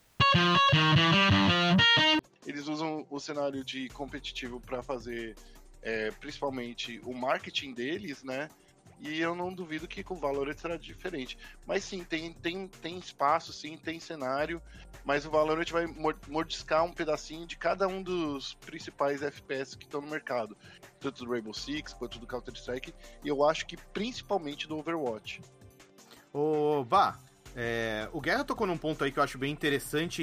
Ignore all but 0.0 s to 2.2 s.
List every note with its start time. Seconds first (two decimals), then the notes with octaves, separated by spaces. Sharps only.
0.21 C#5
0.35 F3
0.55 C#5
0.73 D#3
0.96 E3
1.12 G3
1.31 G2
1.48 F3
1.79 A#4
1.97 D#4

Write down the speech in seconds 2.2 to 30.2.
Eles usam o cenário de competitivo para fazer é, principalmente o marketing deles, né? E eu não duvido que com o Valorant será diferente. Mas sim, tem, tem, tem espaço, sim, tem cenário. Mas o Valorant vai mordiscar um pedacinho de cada um dos principais FPS que estão no mercado. Tanto do Rainbow Six quanto do Counter-Strike. E eu acho que principalmente do Overwatch. Ô, Bah, é, o Guerra tocou num ponto aí que eu acho bem interessante.